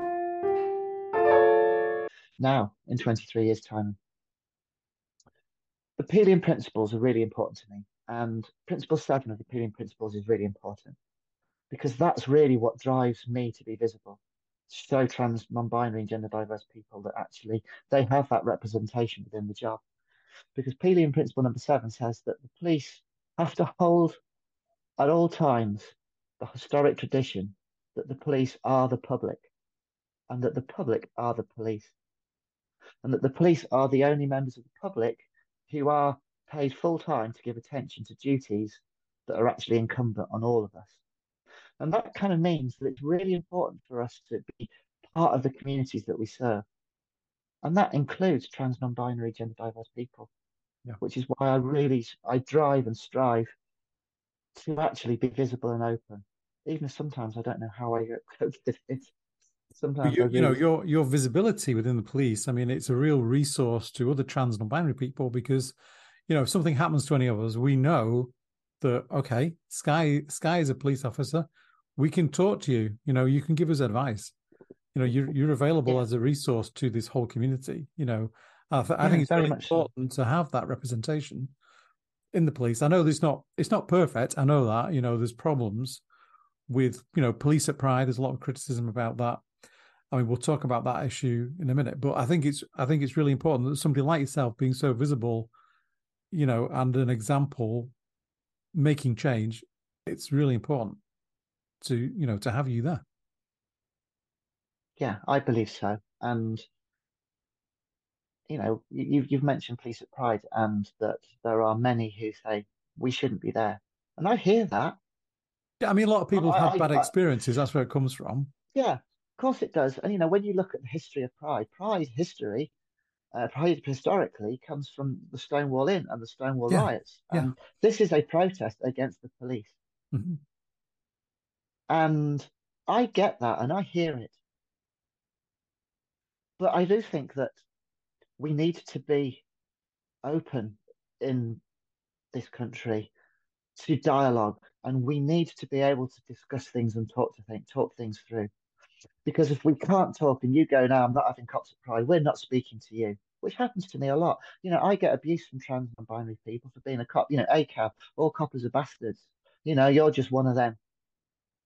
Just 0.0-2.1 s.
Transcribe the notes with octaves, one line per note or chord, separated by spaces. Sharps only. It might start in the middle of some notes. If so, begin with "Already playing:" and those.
Already playing: F4
G4
F4 A4
D5
A4 C#5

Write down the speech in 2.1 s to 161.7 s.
now in 23 years' time. The Peelian principles are really important to me. And principle seven of the Peelian principles is really important. because that's really what drives me to be visible. Show trans, non-binary, and gender diverse people that actually they have that representation within the job. Because Peelian principle number seven says that the police have to hold at all times the historic tradition that the police are the public and that the public are the police and that the police are the only members of the public who are paid full time to give attention to duties that are actually incumbent on all of us. And that kind of means that it's really important for us to be part of the communities that we serve. And that includes trans, non-binary, gender diverse people, yeah. which is why I really, I drive and strive to actually be visible and open. Even if sometimes I don't know how I cope with it. Sometimes you, you know your your visibility within the police. I mean, it's a real resource to other trans non-binary people because you know if something happens to any of us, we know that okay, Skye Skye is a police officer. We can talk to you. You know, you can give us advice. You know, you're you're available yeah. as a resource to this whole community. You know, uh, I, th- yeah, I think it's very important so. to have that representation in the police. I know it's not it's not perfect. I know that. You know, there's problems with you know police at Pride. There's a lot of criticism about that. I mean, we'll talk about that issue in a minute, but I think it's I think it's really important that somebody like yourself being so visible, you know, and an example making change, it's really important to you know to have you there. Yeah, I believe so, and you know, you've you've mentioned police at Pride, and that there are many who say we shouldn't be there, and I hear that. Yeah, I mean, a lot of people I, have I, bad I, experiences. That's where it comes from. Yeah, of course it does. And you know, when you look at the history of Pride, Pride history, uh, historically comes from the Stonewall Inn and the Stonewall yeah, riots, and yeah. this is a protest against the police. Mm-hmm. And I get that, and I hear it, but I do think that we need to be open in this country to dialogue and we need to be able to discuss things and talk to think talk things through because if we can't talk and you go now i'm not having cops at pride we're not speaking to you which happens to me a lot you know i get abuse from trans and binary people for being a cop you know acab all coppers are bastards you know you're just one of them